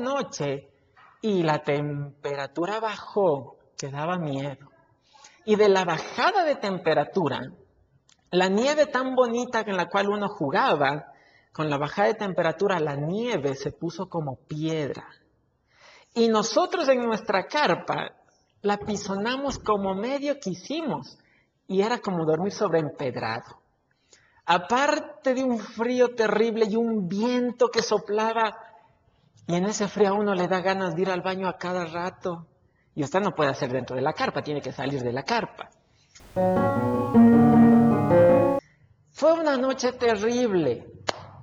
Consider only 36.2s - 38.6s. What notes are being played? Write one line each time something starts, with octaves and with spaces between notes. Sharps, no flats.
F#3
C#4
B2
C#4
A#3
D3
A#3
D3
G#3
F3
C#4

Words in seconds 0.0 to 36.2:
noche y la temperatura bajó, que daba miedo y de la bajada de temperatura, la nieve tan bonita en la cual uno jugaba, con la bajada de temperatura la nieve se puso como piedra. Y nosotros en nuestra carpa la pisonamos como medio quisimos y era como dormir sobre empedrado. Aparte de un frío terrible y un viento que soplaba, y en ese frío a uno le da ganas de ir al baño a cada rato. Y usted no puede hacer dentro de la carpa, tiene que salir de la carpa.